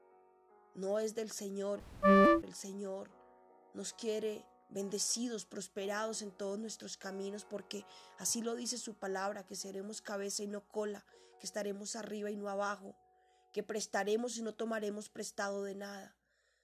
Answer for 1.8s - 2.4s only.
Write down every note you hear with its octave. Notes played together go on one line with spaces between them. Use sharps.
G3 D5
E4